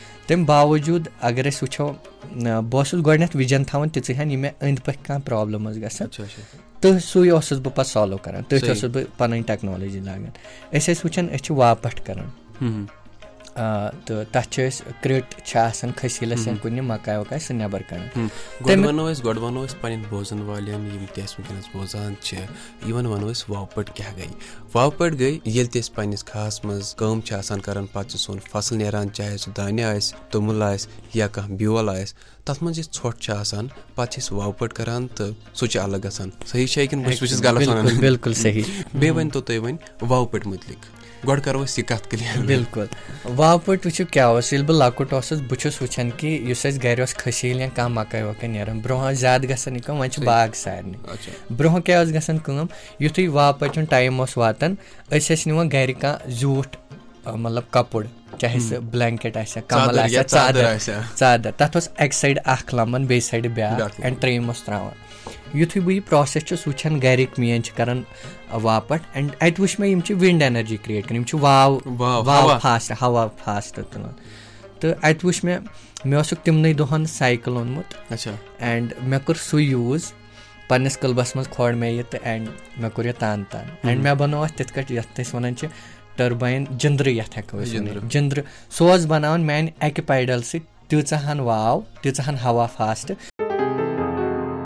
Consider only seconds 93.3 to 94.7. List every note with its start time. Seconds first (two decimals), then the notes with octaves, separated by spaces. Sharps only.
93.39 G#3 A4
93.50 G4
93.59 C3 G#4
93.78 E3 A4
93.97 F2 G#4
94.17 G#3 F#4
94.37 C3